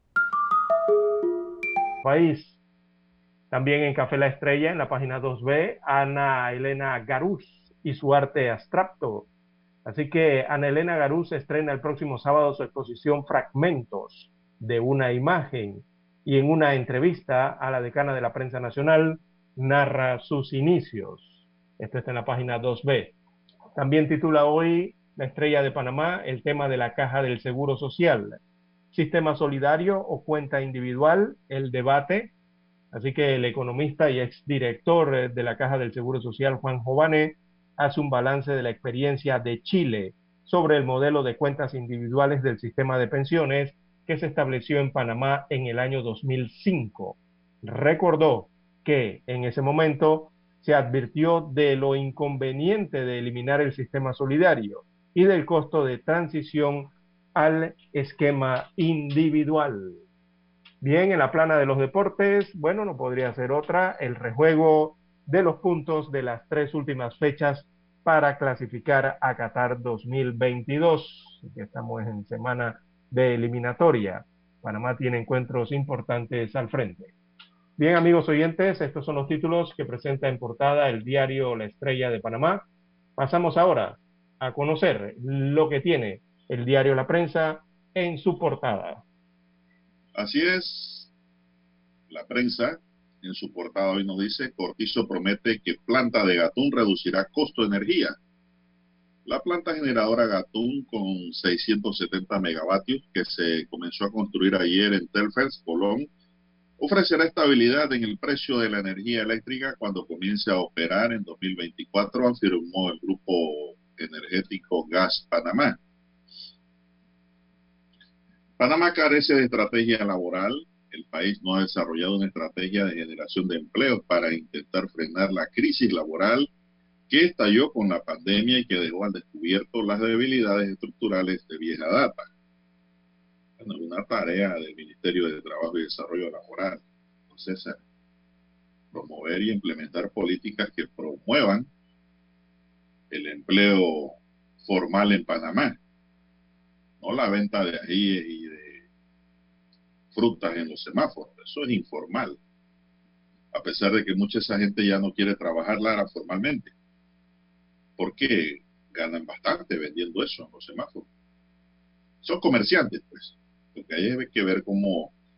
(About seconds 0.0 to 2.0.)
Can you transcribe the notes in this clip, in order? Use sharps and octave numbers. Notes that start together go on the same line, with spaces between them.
F6
D6
D#6
E5
G#4
F4
D7
G5